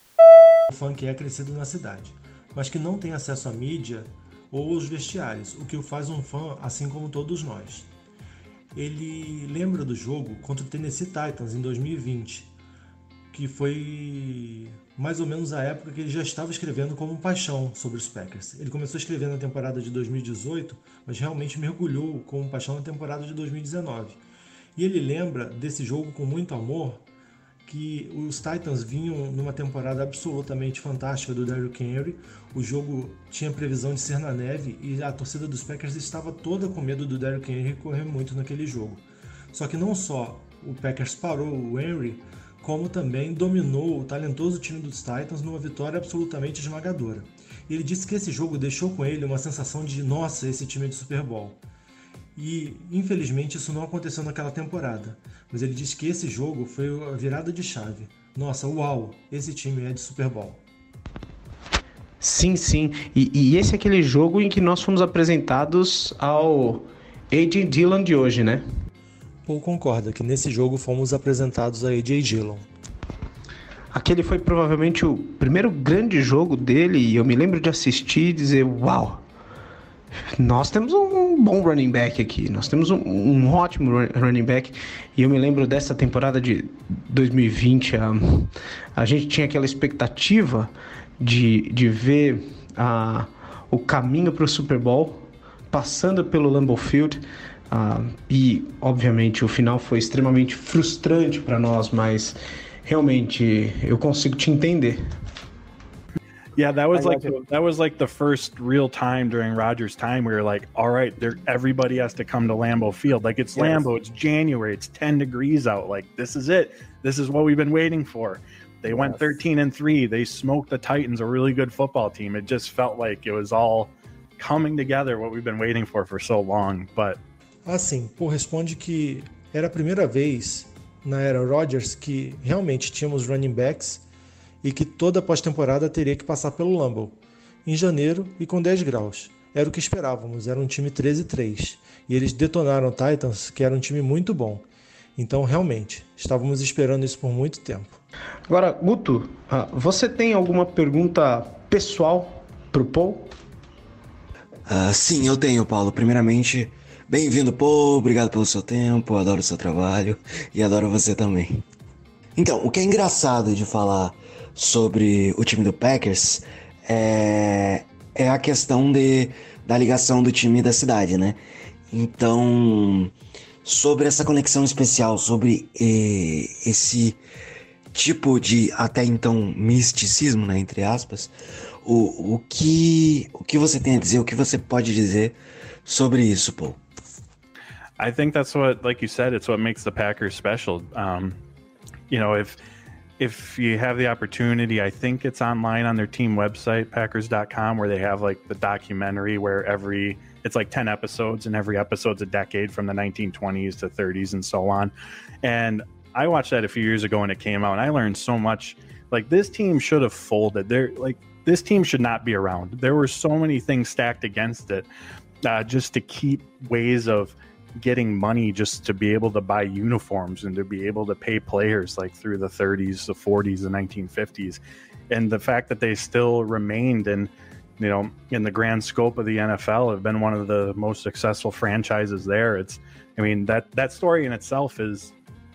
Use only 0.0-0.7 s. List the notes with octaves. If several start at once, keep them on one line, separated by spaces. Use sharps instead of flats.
E5